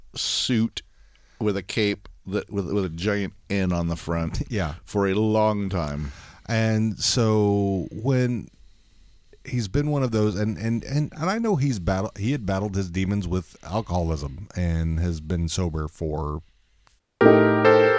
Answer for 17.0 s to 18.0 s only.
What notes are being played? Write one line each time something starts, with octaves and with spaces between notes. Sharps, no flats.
A2 A3 D#4 G4 A#4
A4 C5